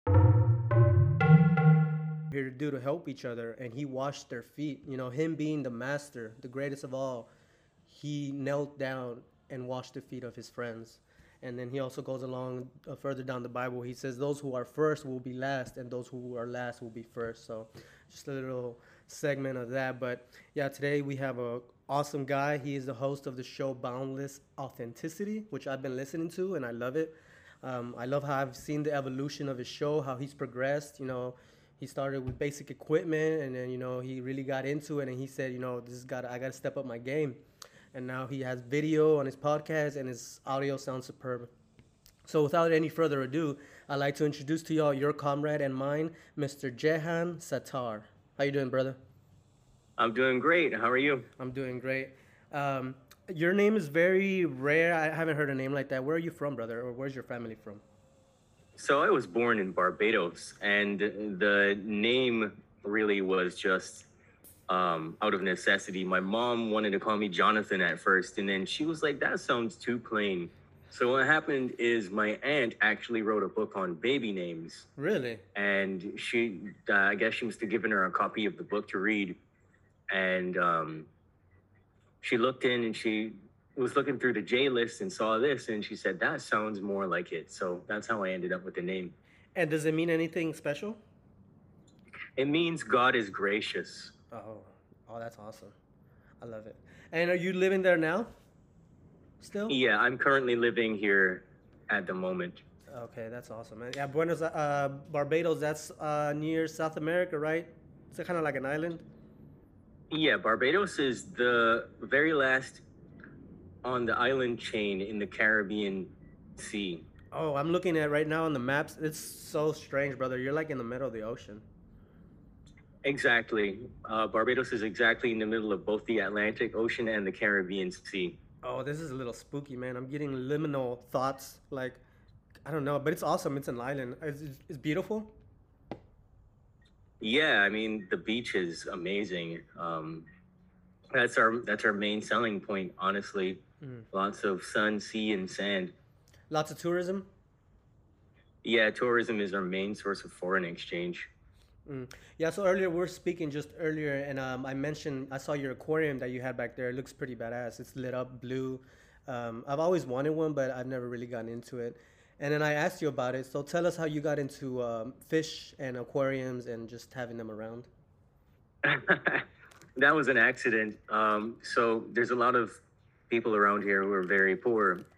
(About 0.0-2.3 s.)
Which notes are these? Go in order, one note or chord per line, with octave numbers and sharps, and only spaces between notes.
G2
G#2
A#2
A#2
G2
C#3
D#3
D#3
F3
D#3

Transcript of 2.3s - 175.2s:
here to do to help each other, and he washed their feet. You know, him being the master, the greatest of all, he knelt down and washed the feet of his friends. And then he also goes along uh, further down the Bible. He says, Those who are first will be last, and those who are last will be first. So, just a little segment of that. But yeah, today we have a awesome guy. He is the host of the show Boundless Authenticity, which I've been listening to and I love it. Um, I love how I've seen the evolution of his show, how he's progressed. You know, he started with basic equipment and then you know he really got into it and he said, you know, this got I got to step up my game. And now he has video on his podcast and his audio sounds superb. So without any further ado, I'd like to introduce to y'all your comrade and mine, Mr. Jehan Sattaur. How you doing, brother? I'm doing great. How are you? I'm doing great. Um, your name is very rare. I haven't heard a name like that. Where are you from, brother? Or where's your family from? So I was born in Barbados, and the name really was just um, out of necessity. My mom wanted to call me Jonathan at first, and then she was like, "That sounds too plain." So what happened is my aunt actually wrote a book on baby names. Really? And she, uh, I guess she must have given her a copy of the book to read, and um, she looked in and she was looking through the J list and saw this, and she said that sounds more like it. So that's how I ended up with the name. And does it mean anything special? It means God is gracious. Oh, oh, that's awesome. I love it. And are you living there now? Still? Yeah, I'm currently living here at the moment. Okay, that's awesome. Man. Yeah, Buenos uh, Barbados. That's uh, near South America, right? It's kind of like an island. Yeah, Barbados is the very last on the island chain in the Caribbean Sea. Oh, I'm looking at right now on the maps. It's so strange, brother. You're like in the middle of the ocean. Exactly. Uh, Barbados is exactly in the middle of both the Atlantic Ocean and the Caribbean Sea. Oh, this is a little spooky, man. I'm getting liminal thoughts. Like, I don't know, but it's awesome. It's an island. It's, it's beautiful. Yeah, I mean the beach is amazing. Um, that's our that's our main selling point, honestly. Mm. Lots of sun, sea, and sand. Lots of tourism. Yeah, tourism is our main source of foreign exchange. Mm. Yeah, so earlier we are speaking just earlier, and um, I mentioned I saw your aquarium that you had back there. It looks pretty badass. It's lit up blue. Um, I've always wanted one, but I've never really gotten into it. And then I asked you about it. So tell us how you got into um, fish and aquariums and just having them around. that was an accident. Um, so there's a lot of people around here who are very poor,